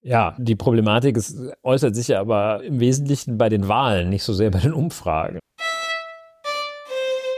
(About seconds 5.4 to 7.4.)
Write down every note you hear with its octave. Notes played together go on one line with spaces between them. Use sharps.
E5
D5
C5